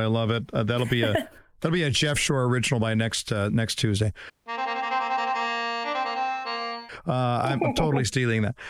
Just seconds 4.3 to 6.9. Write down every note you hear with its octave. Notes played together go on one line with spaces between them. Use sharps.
A#3
C4
A#3
C4
A#3
C4
A#3
C4
A#3
C4
A#3
D4
C4
A#3
C4
A#3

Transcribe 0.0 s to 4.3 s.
I love it. Uh, that'll be a That'll be a Jeff Shore original by next uh, next Tuesday.